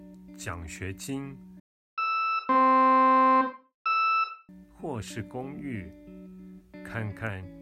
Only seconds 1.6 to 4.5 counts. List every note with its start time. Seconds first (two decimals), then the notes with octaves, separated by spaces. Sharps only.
1.98 E6
2.49 C4
3.86 E6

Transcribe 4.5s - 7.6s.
或是公寓。看看